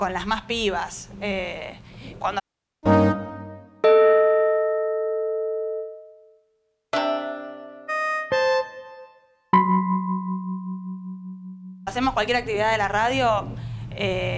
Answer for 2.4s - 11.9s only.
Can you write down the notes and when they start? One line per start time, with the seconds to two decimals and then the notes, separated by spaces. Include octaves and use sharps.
2.85 G2 A#3 C#4 D#4
3.84 A4 D#5
6.93 C3 D4 E5
7.89 D#5
8.32 C5 A5
9.53 F#3 B5 C6